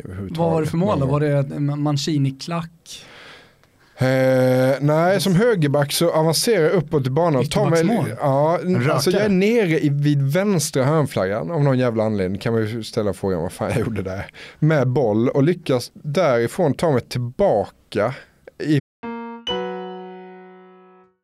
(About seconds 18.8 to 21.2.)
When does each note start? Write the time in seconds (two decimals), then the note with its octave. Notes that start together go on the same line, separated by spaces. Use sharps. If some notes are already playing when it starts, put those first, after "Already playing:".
19.03 A#3
19.47 F#3 B4 F#7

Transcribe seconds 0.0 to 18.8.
överhuvudtaget. vad var det för mål då? Var det Mancini-klack? Eh, nej, som högerback så avancerar jag uppåt i banan. tar mig-? Ja, alltså jag är nere i, vid vänstra hörnflaggan av någon jävla anledning. Kan man ju ställa frågan vad fan jag gjorde där. Med boll och lyckas därifrån ta mig tillbaka i